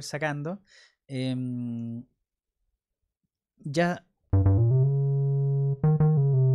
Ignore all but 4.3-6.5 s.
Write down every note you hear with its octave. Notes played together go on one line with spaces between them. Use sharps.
G2
G2
A#2
C3
C#3
D#3
D#3
C#3
C3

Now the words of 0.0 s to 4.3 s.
ir sacando. Em, ya